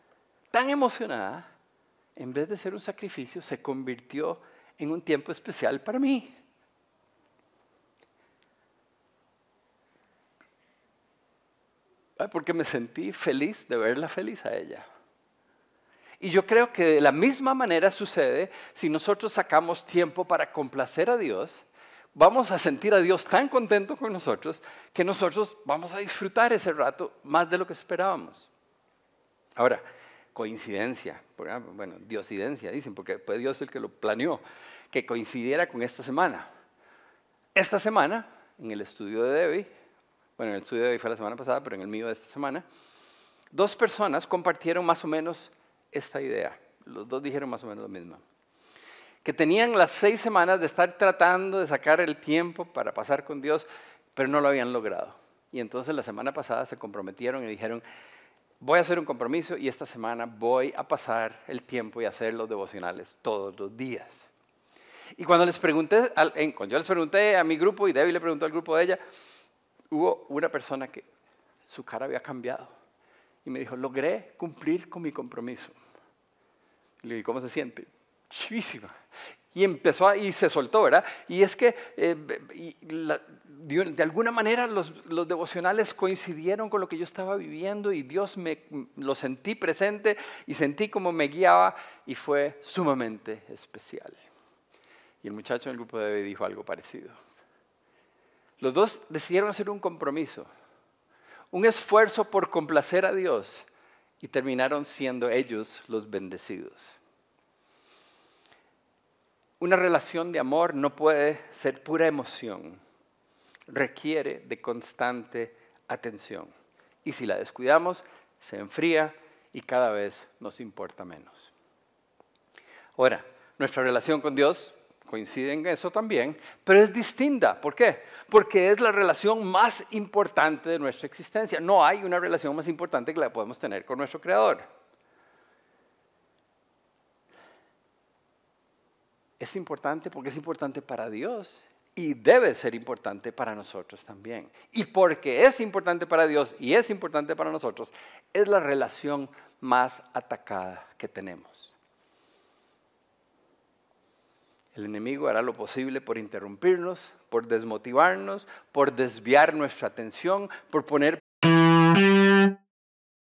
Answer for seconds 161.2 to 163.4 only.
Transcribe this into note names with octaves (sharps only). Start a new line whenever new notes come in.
E3
G3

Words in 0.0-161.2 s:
tan emocionada, en vez de ser un sacrificio, se convirtió en un tiempo especial para mí. Porque me sentí feliz de verla feliz a ella. Y yo creo que de la misma manera sucede si nosotros sacamos tiempo para complacer a Dios, vamos a sentir a Dios tan contento con nosotros que nosotros vamos a disfrutar ese rato más de lo que esperábamos. Ahora, coincidencia, bueno, diosidencia dicen, porque fue Dios el que lo planeó, que coincidiera con esta semana. Esta semana, en el estudio de Debbie, bueno, el estudio de Debbie fue la semana pasada, pero en el mío de esta semana, dos personas compartieron más o menos esta idea. Los dos dijeron más o menos lo mismo. Que tenían las seis semanas de estar tratando de sacar el tiempo para pasar con Dios, pero no lo habían logrado. Y entonces la semana pasada se comprometieron y dijeron, voy a hacer un compromiso y esta semana voy a pasar el tiempo y hacer los devocionales todos los días. Y cuando les pregunté, cuando yo les pregunté a mi grupo y Debbie le preguntó al grupo de ella, hubo una persona que su cara había cambiado y me dijo, logré cumplir con mi compromiso. Le dije, ¿cómo se siente? Chivísima. Y empezó a, y se soltó, ¿verdad? Y es que eh, de alguna manera los, los, devocionales coincidieron con lo que yo estaba viviendo y Dios me lo sentí presente y sentí como me guiaba y fue sumamente especial. Y el muchacho en el grupo de Bebé dijo algo parecido. Los dos decidieron hacer un compromiso un esfuerzo por complacer a Dios y terminaron siendo ellos los bendecidos. Una relación de amor no puede ser pura emoción, requiere de constante atención. y si la descuidamos, se enfría y cada vez nos importa menos. Ahora, nuestra relación con Dios coincide en eso también, pero es distinta. ¿Por qué? Porque es la relación más importante de nuestra existencia. No hay una relación más importante que la podemos tener con nuestro Creador. Es importante porque es importante para Dios y debe ser importante para nosotros también. Y porque es importante para Dios y es importante para nosotros, es la relación más atacada que tenemos. El enemigo hará lo posible por interrumpirnos, por desmotivarnos, por desviar nuestra atención, por poner